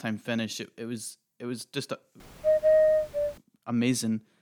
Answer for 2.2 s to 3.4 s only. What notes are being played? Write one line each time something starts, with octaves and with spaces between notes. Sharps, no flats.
D#5
D#5
D5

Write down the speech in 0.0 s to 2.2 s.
time finish, it, it was it was just